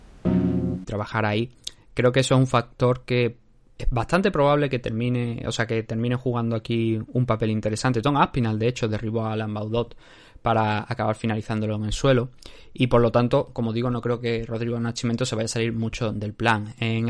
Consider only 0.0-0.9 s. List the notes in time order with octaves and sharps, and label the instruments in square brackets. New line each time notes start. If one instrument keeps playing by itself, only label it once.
[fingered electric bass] F2 B2 F3 [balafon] F#3 C#4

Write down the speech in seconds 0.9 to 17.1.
trabajar ahí. Creo que eso es un factor que es bastante probable que termine, o sea, que termine jugando aquí un papel interesante. Tom Aspinall, de hecho, derribó a Alan Baudot para acabar finalizándolo en el suelo. Y por lo tanto, como digo, no creo que Rodrigo Nachimento se vaya a salir mucho del plan. En